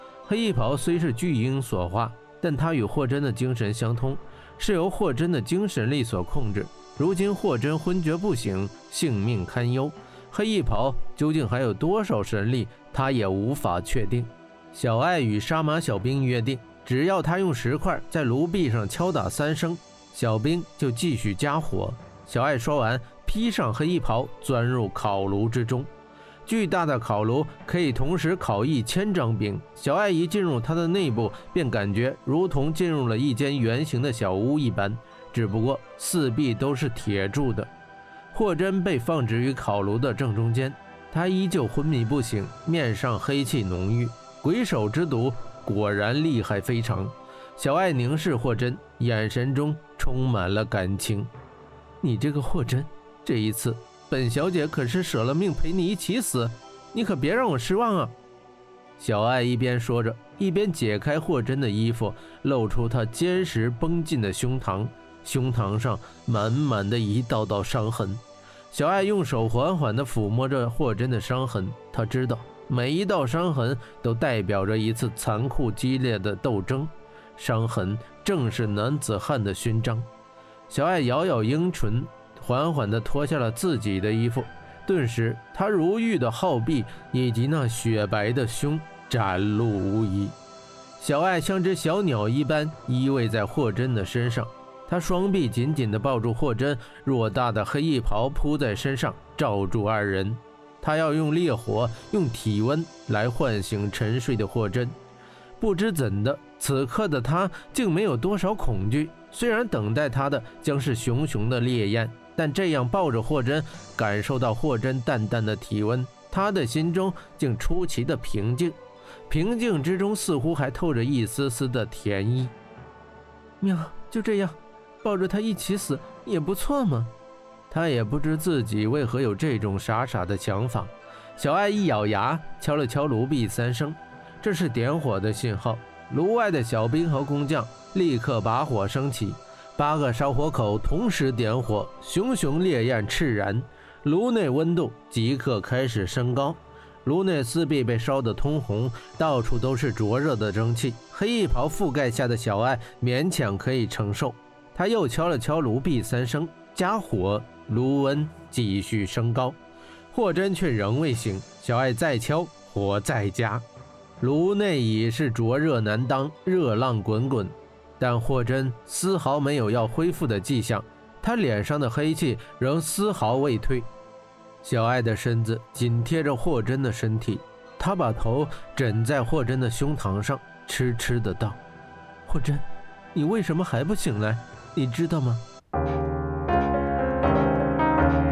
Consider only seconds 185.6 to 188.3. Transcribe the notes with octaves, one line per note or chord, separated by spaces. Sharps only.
D#2 C#3 G4
C#2 F4
C#3
C#4
C4
C#2 C3 D#3 C#4
C#4
C4
C#4
D#4
D#2 C#3 C#4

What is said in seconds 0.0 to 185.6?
黑衣袍虽是巨婴所化，但他与霍真的精神相通。是由霍真的精神力所控制。如今霍真昏厥不醒，性命堪忧。黑衣袍究竟还有多少神力，他也无法确定。小艾与杀马小兵约定，只要他用石块在炉壁上敲打三声，小兵就继续加火。小艾说完，披上黑衣袍，钻入烤炉之中。巨大的烤炉可以同时烤一千张饼。小艾一进入它的内部，便感觉如同进入了一间圆形的小屋一般，只不过四壁都是铁铸的。霍真被放置于烤炉的正中间，他依旧昏迷不醒，面上黑气浓郁。鬼手之毒果然厉害非常。小艾凝视霍真，眼神中充满了感情。你这个霍真，这一次。本小姐可是舍了命陪你一起死，你可别让我失望啊！小艾一边说着，一边解开霍真的衣服，露出她坚实绷紧的胸膛，胸膛上满满的一道道伤痕。小艾用手缓缓地抚摸着霍真的伤痕，她知道每一道伤痕都代表着一次残酷激烈的斗争，伤痕正是男子汉的勋章。小艾咬咬樱唇。缓缓地脱下了自己的衣服，顿时，他如玉的皓臂以及那雪白的胸展露无遗。小爱像只小鸟一般依偎在霍真的身上，他双臂紧紧地抱住霍真，偌大的黑衣袍铺在身上，罩住二人。他要用烈火，用体温来唤醒沉睡的霍真。不知怎的，此刻的他竟没有多少恐惧。虽然等待他的将是熊熊的烈焰。但这样抱着霍真，感受到霍真淡淡的体温，他的心中竟出奇的平静，平静之中似乎还透着一丝丝的甜意。妙，就这样，抱着他一起死也不错嘛。他也不知自己为何有这种傻傻的想法。小爱一咬牙，敲了敲炉壁三声，这是点火的信号。炉外的小兵和工匠立刻把火升起。八个烧火口同时点火，熊熊烈焰炽然，炉内温度即刻开始升高。炉内四壁被烧得通红，到处都是灼热的蒸汽。黑衣袍覆盖下的小艾勉强可以承受。他又敲了敲炉壁三声，加火，炉温继续升高。霍真却仍未醒，小爱再敲，火再加，炉内已是灼热难当，热浪滚滚。但霍真丝毫没有要恢复的迹象，他脸上的黑气仍丝毫未退。小爱的身子紧贴着霍真的身体，她把头枕在霍真的胸膛上，痴痴的道：“霍真，你为什么还不醒来？你知道吗？